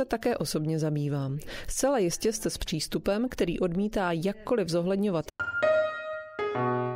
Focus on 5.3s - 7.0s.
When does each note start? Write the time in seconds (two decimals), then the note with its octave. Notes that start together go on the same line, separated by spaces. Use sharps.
5.40 F6
5.63 D#5
6.39 G#4
6.55 B2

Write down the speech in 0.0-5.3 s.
také osobně zabývám. Zcela jistě jste s přístupem, který odmítá jakkoliv zohledňovat